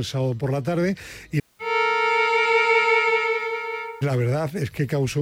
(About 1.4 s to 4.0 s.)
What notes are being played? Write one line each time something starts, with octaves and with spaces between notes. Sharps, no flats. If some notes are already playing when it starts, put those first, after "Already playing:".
A4 A#4